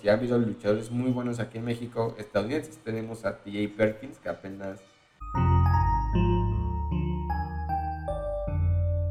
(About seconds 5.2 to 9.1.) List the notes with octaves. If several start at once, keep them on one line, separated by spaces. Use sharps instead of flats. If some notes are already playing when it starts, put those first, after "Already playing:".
Already playing: G1 D#6
F2 C3 F3 A#5
G#5
G#1 A#5
G#2 F3
D2
D3 F3
D#2 G#5
D#3 G5
G1 D5
F2 D3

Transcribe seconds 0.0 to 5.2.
Ya ha habido luchadores muy buenos aquí en México, estadounidenses. Tenemos a TJ Perkins, que apenas,